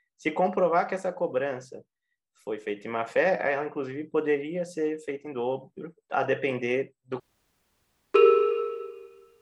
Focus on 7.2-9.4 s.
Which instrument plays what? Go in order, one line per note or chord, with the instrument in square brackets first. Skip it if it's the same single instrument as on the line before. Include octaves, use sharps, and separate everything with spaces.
[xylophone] G4 G#4 A#4 E6 D#7 F7